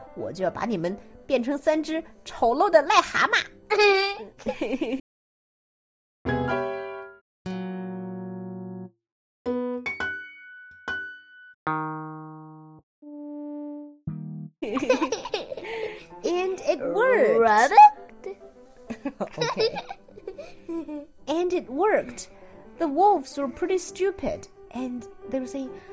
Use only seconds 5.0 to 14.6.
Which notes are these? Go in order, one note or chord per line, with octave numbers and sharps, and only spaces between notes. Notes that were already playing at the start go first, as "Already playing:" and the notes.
E1 C3 B3 G#4 G#6
G4 C#5 E5 G5 B5 F6
A#2 F#3
B3
C#7
F#6
F#6
D#3
D4
D#3 G3 A#3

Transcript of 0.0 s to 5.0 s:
我就要把你们变成三只丑陋的癞蛤蟆。”